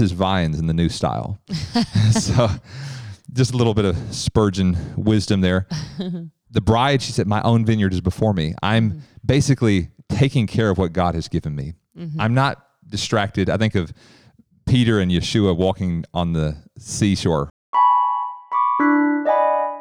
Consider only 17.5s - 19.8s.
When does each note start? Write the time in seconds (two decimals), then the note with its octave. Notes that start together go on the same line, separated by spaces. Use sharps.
17.73 G#5 A5 B5 C#6
18.52 B5 C#6 D6
18.80 D4 E4 F#6 B6
19.25 D5 D#5 F#5 G#5 B5